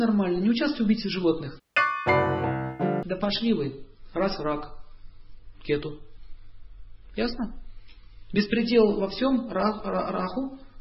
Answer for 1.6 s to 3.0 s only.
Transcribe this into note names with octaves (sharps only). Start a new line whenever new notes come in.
C#6 D6 F#6 A6 C7 D#7
F#1 C2 F#4 D5 B5 C7
C2
D3 F3 G3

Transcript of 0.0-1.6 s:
нормально, не участвуйте в убийстве животных.